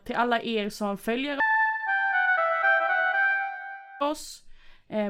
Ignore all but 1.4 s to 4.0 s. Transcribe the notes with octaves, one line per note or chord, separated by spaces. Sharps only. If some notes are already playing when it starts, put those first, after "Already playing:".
Already playing: A5
G5
F#5
F#5
E5
G5
E5
F#5
G5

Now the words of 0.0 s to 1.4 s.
till alla er som följer